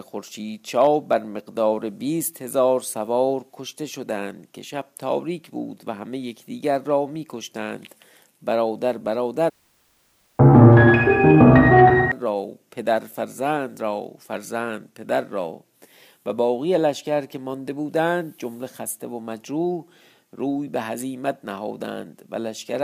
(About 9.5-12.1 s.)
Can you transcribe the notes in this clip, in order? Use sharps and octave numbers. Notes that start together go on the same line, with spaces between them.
C#2
A#2
G#6
D#7
G4
D#3
C2
A#6
F#4
A#6